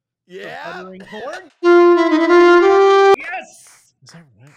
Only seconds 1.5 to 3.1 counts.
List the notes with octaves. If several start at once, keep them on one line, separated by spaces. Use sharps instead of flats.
F4
E4
D#4
E4
F4
G4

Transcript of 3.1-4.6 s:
Yes. Is that right?